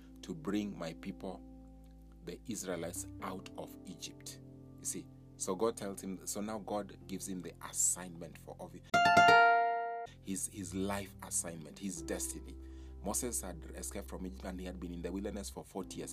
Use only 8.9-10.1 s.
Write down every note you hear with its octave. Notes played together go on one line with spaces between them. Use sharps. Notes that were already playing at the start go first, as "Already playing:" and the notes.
F5
A5
F5
A#4